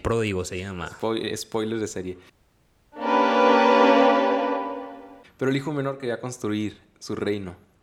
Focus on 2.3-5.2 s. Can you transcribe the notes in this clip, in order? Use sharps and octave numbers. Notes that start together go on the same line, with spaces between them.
A#3 C#4 D4 G4 B4